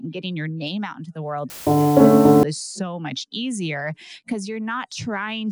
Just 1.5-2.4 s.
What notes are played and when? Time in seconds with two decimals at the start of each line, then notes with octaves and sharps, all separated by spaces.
1.67 D3
1.97 A3 C#4
2.25 D3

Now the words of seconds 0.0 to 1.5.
and getting your name out into the world